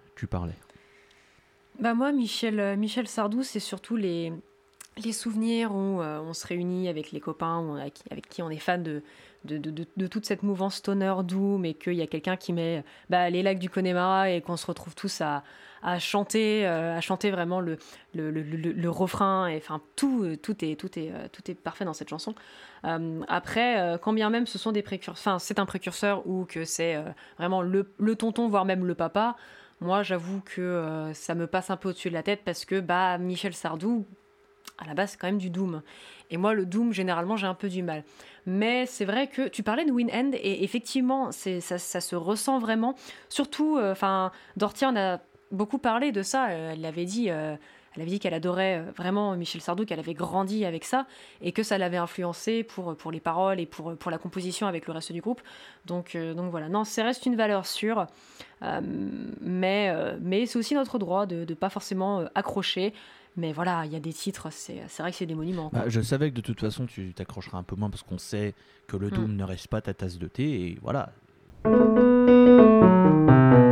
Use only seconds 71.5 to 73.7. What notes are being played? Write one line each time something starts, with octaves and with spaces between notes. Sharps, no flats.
A3
B3
A3
B3
B3
B3
A3
F#3
D#3
C3
B2